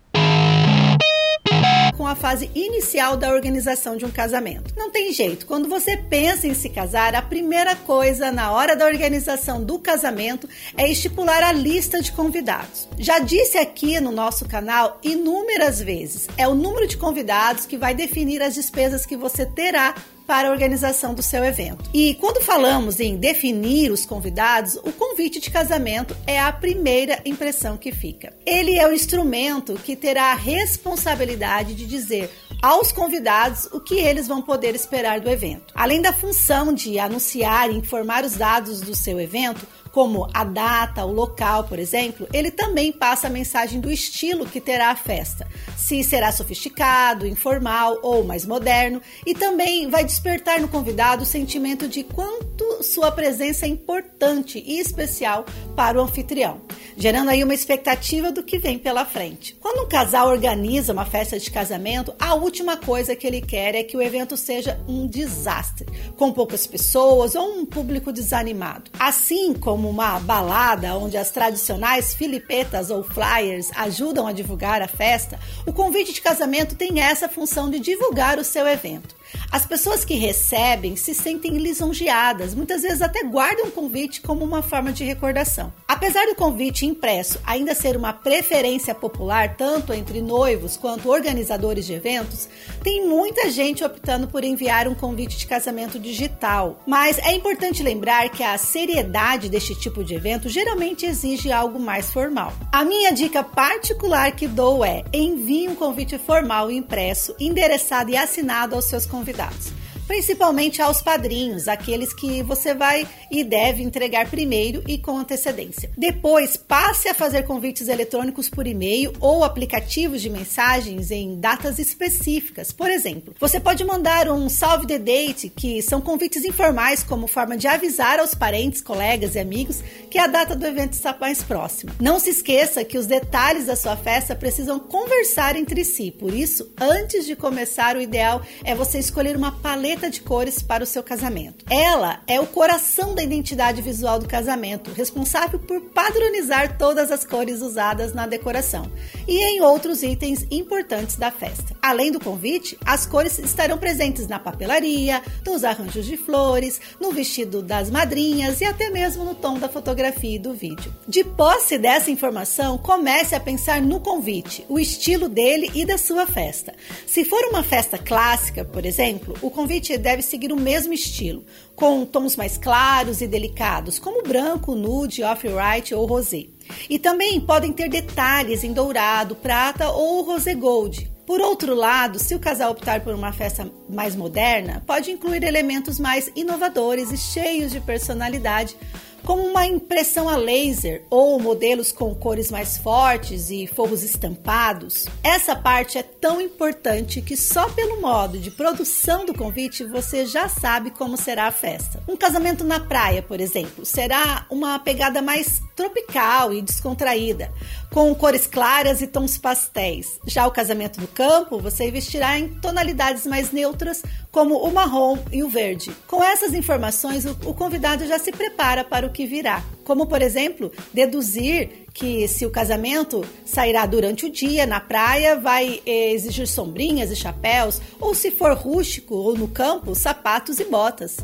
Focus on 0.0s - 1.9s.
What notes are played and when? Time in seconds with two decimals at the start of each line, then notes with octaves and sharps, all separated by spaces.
0.15 D#3 G#4
0.65 D3 G#3
1.01 D#5
1.47 D#3 G#4
1.61 C#2 F#5